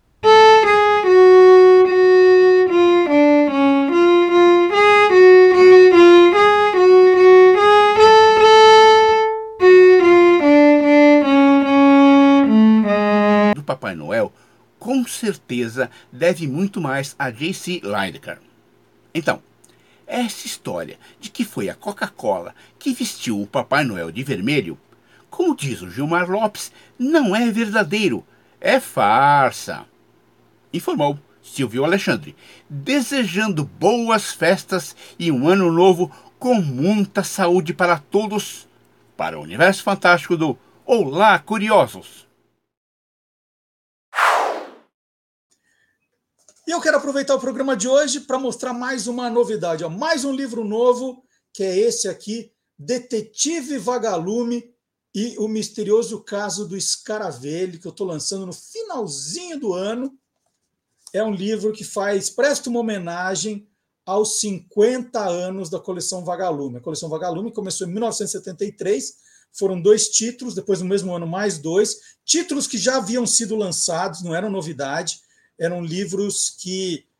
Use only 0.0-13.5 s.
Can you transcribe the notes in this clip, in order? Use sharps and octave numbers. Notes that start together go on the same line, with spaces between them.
A4
G#4
F#4
F#4
F4
D4
C#4
F4
F4
G#4
F#4
F#4
F4
G#4
F#4
F#4
G#4
A4
A4
F#4
F4
D4
D4
C#4
C#4
A3
G#3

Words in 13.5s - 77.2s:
do Papai Noel com certeza deve muito mais a J.C. Lineker. Então, essa história de que foi a Coca-Cola que vestiu o Papai Noel de vermelho, como diz o Gilmar Lopes, não é verdadeiro, é farsa. Informou Silvio Alexandre, desejando boas festas e um ano novo com muita saúde para todos, para o universo fantástico do Olá, Curiosos! E eu quero aproveitar o programa de hoje para mostrar mais uma novidade, ó, mais um livro novo, que é esse aqui, Detetive Vagalume e o Misterioso Caso do Escaravelho, que eu estou lançando no finalzinho do ano. É um livro que faz, presta uma homenagem aos 50 anos da coleção Vagalume. A coleção Vagalume começou em 1973, foram dois títulos, depois no mesmo ano mais dois, títulos que já haviam sido lançados, não eram novidade eram livros que